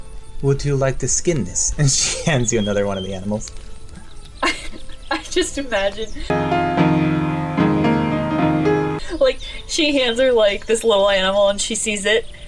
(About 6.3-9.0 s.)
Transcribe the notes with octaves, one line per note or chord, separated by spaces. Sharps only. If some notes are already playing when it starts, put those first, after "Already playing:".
Already playing: F2 D#3 D#4 F4 G#4
F4
F2 D#3 F3
F2 D#3 G#3
A#3
D#4
D#4
F2 D#3 F4
G#4